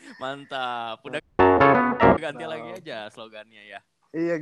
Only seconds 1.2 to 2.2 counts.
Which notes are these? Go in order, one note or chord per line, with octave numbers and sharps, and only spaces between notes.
F#2 F#3 A5 A#5
C#3 F4 A4 C#5
B3
C2 F#2 A#3 D5 E5 A#5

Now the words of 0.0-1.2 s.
mantap. Udah